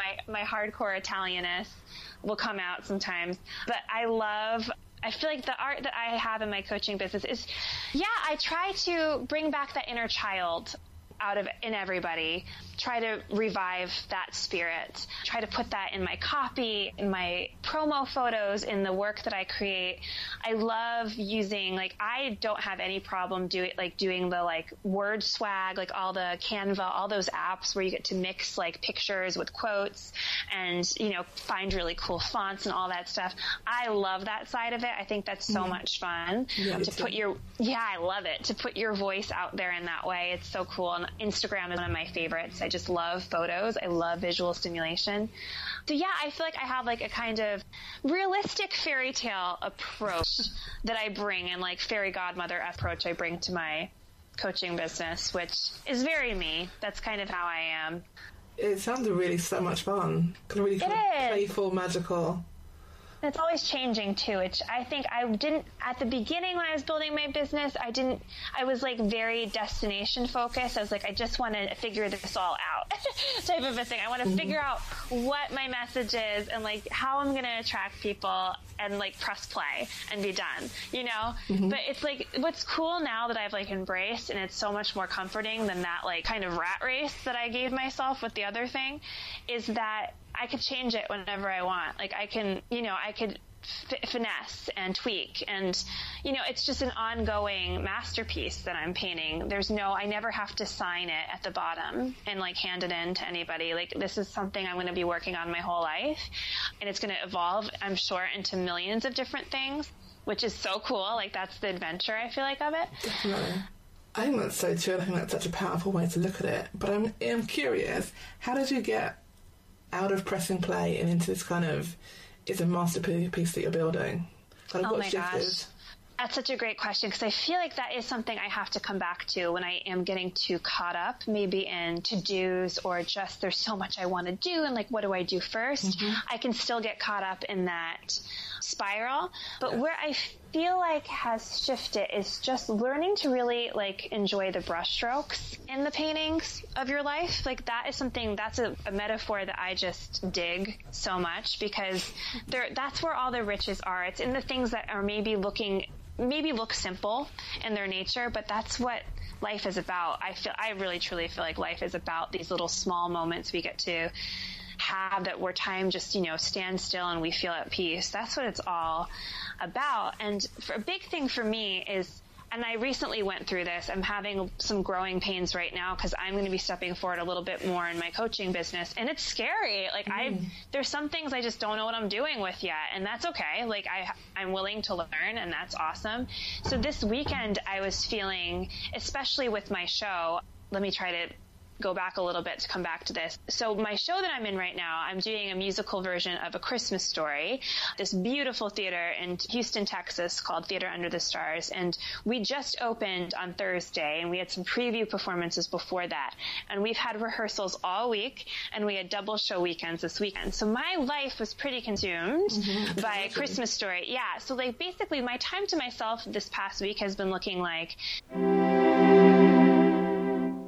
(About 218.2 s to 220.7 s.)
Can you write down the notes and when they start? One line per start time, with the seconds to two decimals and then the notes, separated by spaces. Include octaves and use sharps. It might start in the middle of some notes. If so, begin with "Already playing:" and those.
218.31 F#3 C4 E4 G4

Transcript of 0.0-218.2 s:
My, my hardcore Italianess will come out sometimes, but I love I feel like the art that I have in my coaching business is, yeah, I try to bring back that inner child out of in everybody try to revive that spirit. Try to put that in my copy in my promo photos in the work that i create i love using like i don't have any problem doing like doing the like word swag like all the canva all those apps where you get to mix like pictures with quotes and you know find really cool fonts and all that stuff. I love that side of it. I think that's so mm much fun yeah, to put your yeah i love it to put your voice out there in that way. It's so cool. And Instagram is one of my favorites. I just love photos. I love visual stimulation. So yeah, I feel like I have like a kind of realistic fairy tale approach that I bring and like fairy godmother approach I bring to my coaching business, which is very me. That's kind of how I am. It sounds really so much fun. Kind of really playful, magical. It's always changing too. Which I think I didn't at the beginning when I was building my business. I didn't. I was like very destination focused. I was like, I just want to figure this all out, type of a thing. I want to mm-hmm. figure out what my message is and like how I'm going to attract people and like press play and be done. You know. Mm-hmm. But it's like what's cool now that I've like embraced and it's so much more comforting than that like kind of rat race that I gave myself with the other thing, is that I could change it whenever I want. Like I can, you know, I could f- finesse and tweak and you know it's just an ongoing masterpiece that i'm painting there's no i never have to sign it at the bottom and like hand it in to anybody like this is something i'm going to be working on my whole life and it's going to evolve i'm sure into millions of different things which is so cool like that's the adventure i feel like of it Definitely. I think that's so true. I think that's such a powerful way to look at it. But I'm, I'm curious, how did you get out of pressing play and into this kind of is a masterpiece that you're building? Kind of Oh my shifted? gosh. That's such a great question because I feel like that is something I have to come back to when I am getting too caught up, maybe in to dos or just there's so much I want to do and like what do I do 1st mm-hmm. I can still get caught up in that spiral. But where I feel like has shifted is just learning to really like enjoy the brushstrokes in the paintings of your life. Like that is something that's a, a metaphor that I just dig so much because there that's where all the riches are. It's in the things that are maybe looking maybe look simple in their nature, but that's what life is about. I feel I really truly feel like life is about these little small moments we get to have that where time just you know stands still and we feel at peace. That's what it's all about. And for, a big thing for me is and I recently went through this. I'm having some growing pains right now because I'm going to be stepping forward a little bit more in my coaching business, and it's scary. Like I, mm-hmm. there's some things I just don't know what I'm doing with yet, and that's okay. Like I, I'm willing to learn, and that's awesome. So this weekend, I was feeling, especially with my show. Let me try to go back a little bit to come back to this. So my show that I'm in right now, I'm doing a musical version of A Christmas Story, this beautiful theater in Houston, Texas called Theater Under the Stars. And we just opened on Thursday and we had some preview performances before that. And we've had rehearsals all week and we had double show weekends this weekend. So my life was pretty consumed mm-hmm. by A Christmas Story. Yeah. So like basically my time to myself this past week has been looking like